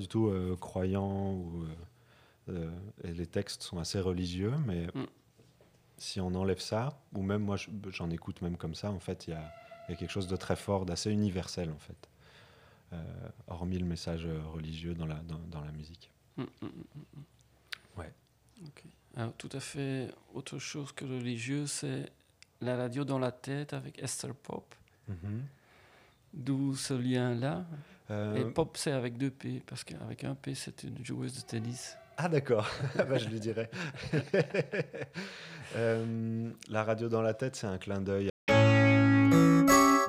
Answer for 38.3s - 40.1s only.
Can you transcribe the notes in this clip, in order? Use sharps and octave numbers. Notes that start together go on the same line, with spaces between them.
A2 C#4
E3
G4 C#5 E5